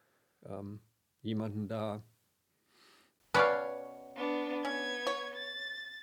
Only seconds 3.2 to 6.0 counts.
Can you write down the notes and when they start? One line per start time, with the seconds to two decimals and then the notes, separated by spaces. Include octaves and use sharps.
3.34 B2 C#4 B4 C#5 D5 F5
4.16 B3 D4
4.65 B3 C#4 G#6
5.07 C#5
5.35 A6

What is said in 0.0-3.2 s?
ähm, jemanden da,